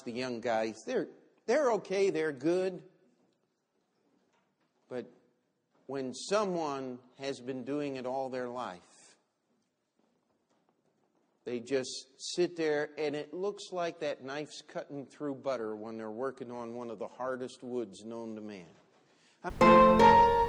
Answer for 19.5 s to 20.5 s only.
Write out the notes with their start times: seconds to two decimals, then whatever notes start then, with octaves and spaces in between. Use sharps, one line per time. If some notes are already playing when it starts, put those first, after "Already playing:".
19.61 F3 A3 C5
19.99 A#4 C#5 A5 A#5